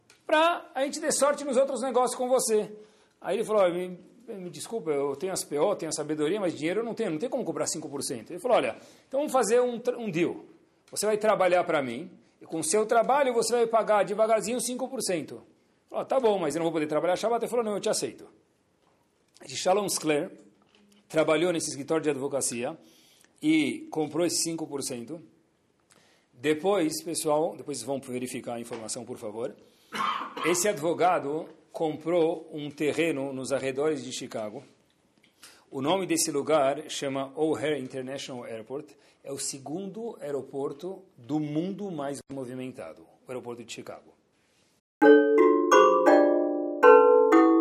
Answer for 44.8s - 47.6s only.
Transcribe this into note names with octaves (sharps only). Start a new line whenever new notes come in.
D4 A4 C#5
F4 F#4
F#4 G#4 C5 B5 C#6 D6
D4 F4 D5 D#5 G5
C#4 A4 B4 A5 C6
E4 G4 F#5 D#6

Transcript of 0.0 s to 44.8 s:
para a gente ter sorte nos outros negócios com você. Aí ele falou, me, me desculpa, eu tenho as PO, tenho a sabedoria, mas dinheiro eu não tenho, não tem como comprar 5%. Ele falou, olha, então vamos fazer um, um deal. Você vai trabalhar para mim, e com o seu trabalho você vai pagar devagarzinho 5%. Falou, tá bom, mas eu não vou poder trabalhar Shabbat. Ele falou, não, eu te aceito. Esse Shalom Skler trabalhou nesse escritório de advocacia, e comprou esse 5%. Depois, pessoal, depois vão verificar a informação, por favor. Esse advogado comprou um terreno nos arredores de Chicago. O nome desse lugar chama O'Hare International Airport. É o segundo aeroporto do mundo mais movimentado, o aeroporto de Chicago.